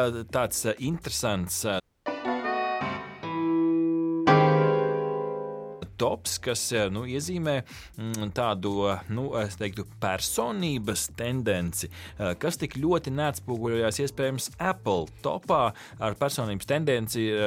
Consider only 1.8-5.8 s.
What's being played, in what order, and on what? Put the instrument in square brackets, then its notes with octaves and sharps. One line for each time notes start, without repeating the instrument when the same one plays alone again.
[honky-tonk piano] D4 B4 D5
[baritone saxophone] B3 [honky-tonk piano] F#4 F5 [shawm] A5
[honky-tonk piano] A3 [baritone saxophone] F#4 [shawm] D#5
[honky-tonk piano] D2 G2 [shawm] C5
[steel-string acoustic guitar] E3
[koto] D#3 G4 [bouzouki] G#3 C4 F5 [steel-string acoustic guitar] B4 C#5 G5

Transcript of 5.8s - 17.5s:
tops, kas nu, iezīmē mm, tādu nu, teiktu, personības tendenci, kas tik ļoti neatspoguļojās iespējams Apple topā ar personības tendenci.